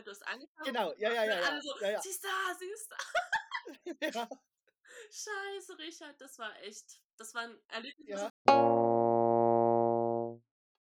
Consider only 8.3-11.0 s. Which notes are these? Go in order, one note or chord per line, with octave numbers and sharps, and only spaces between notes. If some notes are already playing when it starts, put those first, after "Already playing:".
A#2 C#4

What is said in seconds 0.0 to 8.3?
Du hast angefangen Genau, ja, ja, und ja, ja, so: ja, ja. „Sie ist da, sie ist da.“ Ja. Scheiße, Richard, das war echt das war 'n Erlebnis, was Ja.